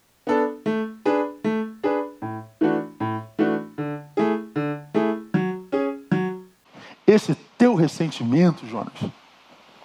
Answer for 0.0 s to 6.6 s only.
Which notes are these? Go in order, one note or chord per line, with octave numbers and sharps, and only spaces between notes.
B3 D4 A4
A3
D4 G#4 B4
A3
D4 G#4 B4
A2
E3 A3 D4 F#4
A2
E3 A3 D4 F#4
D3
A3 E4 G#4
D3
A3 E4 G#4
F#3
C#4 G#4
F#3